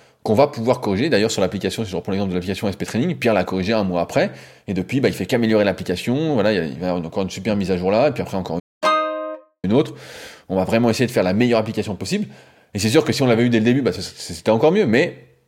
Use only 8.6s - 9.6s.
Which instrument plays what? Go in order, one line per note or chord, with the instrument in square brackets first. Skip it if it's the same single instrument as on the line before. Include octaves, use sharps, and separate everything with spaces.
[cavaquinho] D#4 C5 C6 D#6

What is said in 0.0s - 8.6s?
qu'on va pouvoir corriger. D'ailleurs, sur l'application, si je reprends l'exemple de l'application SP Training, Pierre l'a corrigé un mois après, et depuis, bah, il fait qu'améliorer l'application. Voilà, il y avoir encore une super mise à jour là, et puis après encore